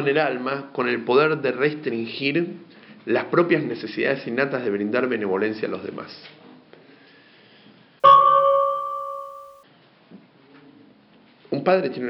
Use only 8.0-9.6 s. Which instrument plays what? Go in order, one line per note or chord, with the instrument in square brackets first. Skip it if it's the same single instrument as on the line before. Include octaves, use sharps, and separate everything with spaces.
[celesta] C#5 C#6 D6